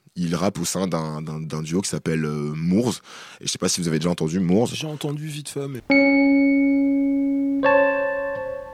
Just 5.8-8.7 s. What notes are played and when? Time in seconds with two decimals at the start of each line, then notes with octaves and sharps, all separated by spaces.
5.90 C#4 C#7
7.63 C5 C#5 A5